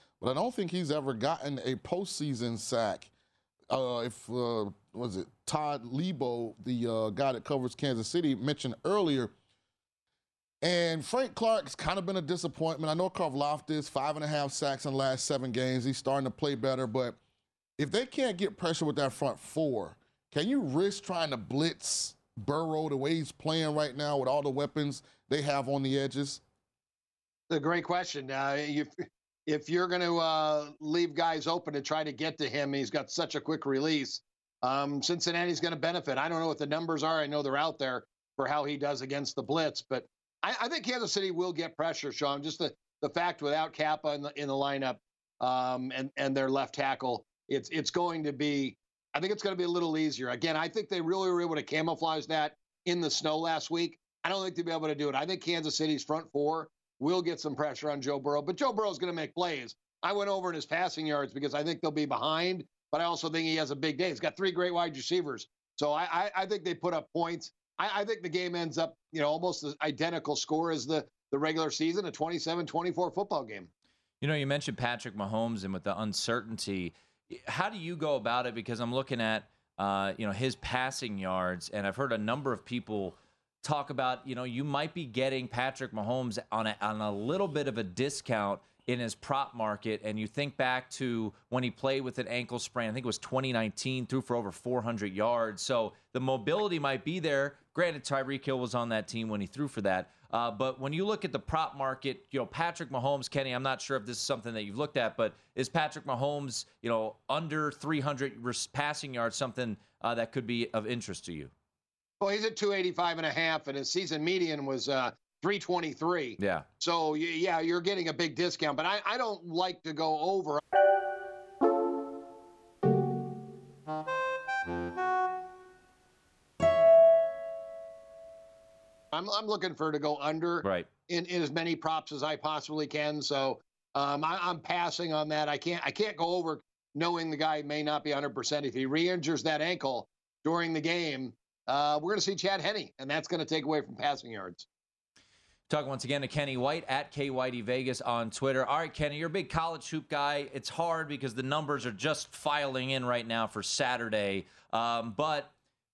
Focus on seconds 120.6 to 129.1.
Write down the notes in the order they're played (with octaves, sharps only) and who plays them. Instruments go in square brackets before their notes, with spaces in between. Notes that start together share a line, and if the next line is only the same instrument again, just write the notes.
[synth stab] F#4 G4 D5 G5 F#6
C#4 F4 A4
C#3 F#3 A3 A#3 F#4 G4
[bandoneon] D#3
C5
G5
F2
F#4
[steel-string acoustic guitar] C#5 E5